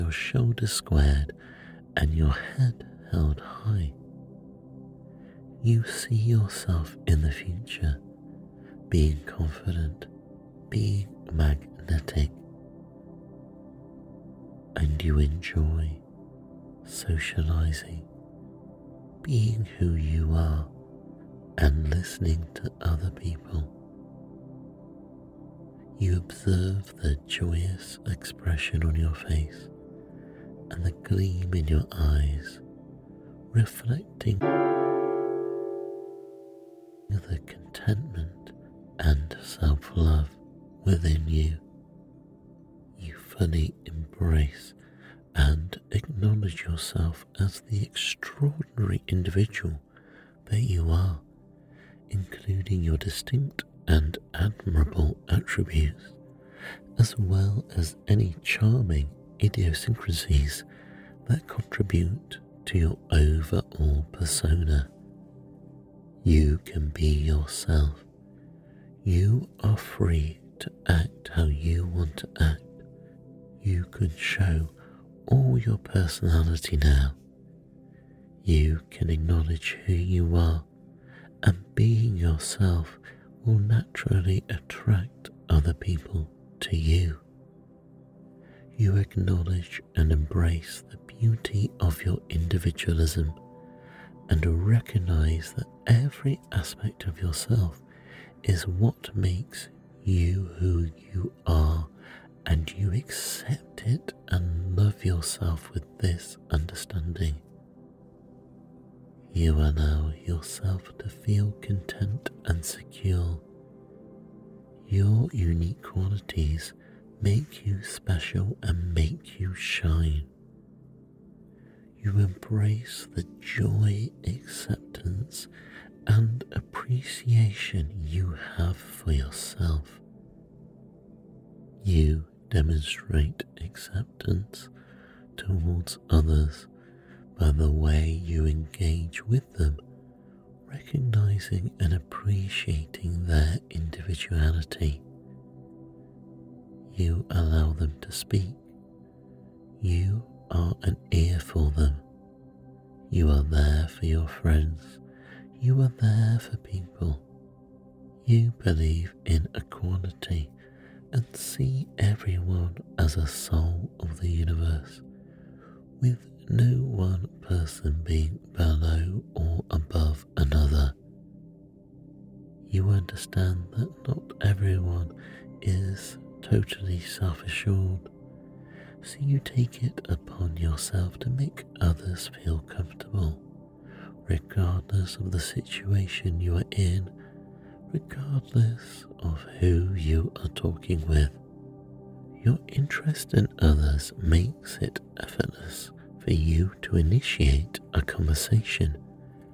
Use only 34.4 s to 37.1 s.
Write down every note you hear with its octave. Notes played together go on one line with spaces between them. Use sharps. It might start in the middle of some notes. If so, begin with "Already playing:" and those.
E4 F4 G4 A4 C#5